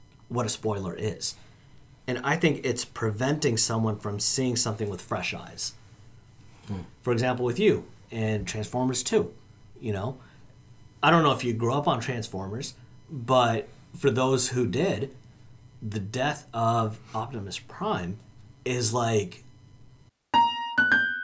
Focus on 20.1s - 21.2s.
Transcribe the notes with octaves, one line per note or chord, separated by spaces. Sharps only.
A#5
F#6
G6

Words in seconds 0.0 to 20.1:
what a spoiler is. And I think it's preventing someone from seeing something with fresh eyes. For example, with you and Transformers 2, you know, I don't know if you grew up on Transformers, but for those who did, the death of Optimus Prime is like